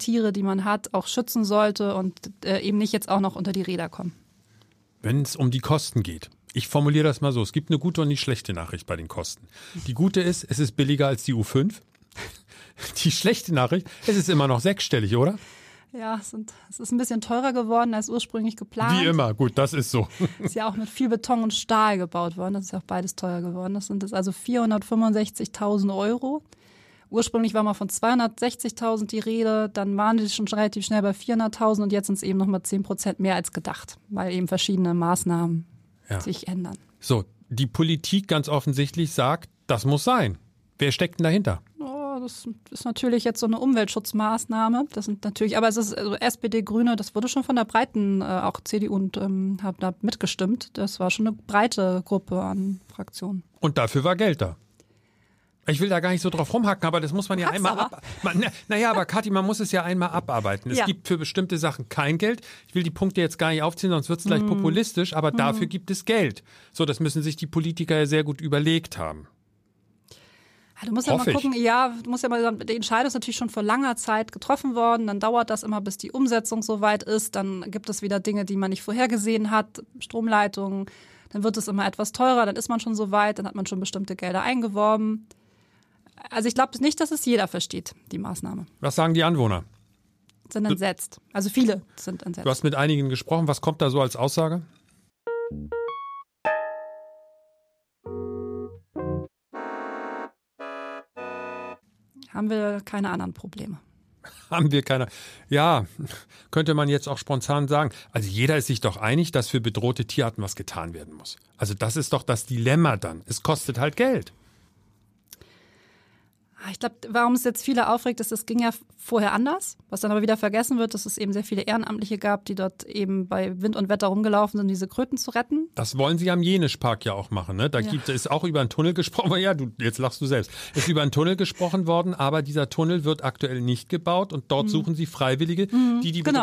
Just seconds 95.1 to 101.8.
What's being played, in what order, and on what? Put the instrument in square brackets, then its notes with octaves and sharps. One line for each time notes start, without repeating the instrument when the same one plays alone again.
[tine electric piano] A#4
D2
A#4
C#6
[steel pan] D#5 G#5 A5
[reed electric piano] F#2 A#4 [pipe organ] B3 F#4 G#4
[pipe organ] F2 D3 F3 [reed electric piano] D#4 F#4 C5
[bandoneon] A3 A#3 C4 C#4 D#4 F#4
C#4 G#4 B4 D5 E5
F#2 B3 B4 D#5 A5